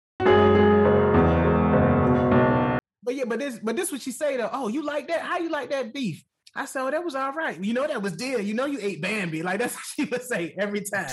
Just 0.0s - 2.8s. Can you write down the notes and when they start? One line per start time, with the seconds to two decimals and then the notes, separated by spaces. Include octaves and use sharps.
0.20 F#4
0.26 F#2 G#3 G#4
0.55 F#3 G#3 G#4
0.85 F#1
1.14 E2
1.44 G#3
1.73 F#1
2.02 B2
2.31 B1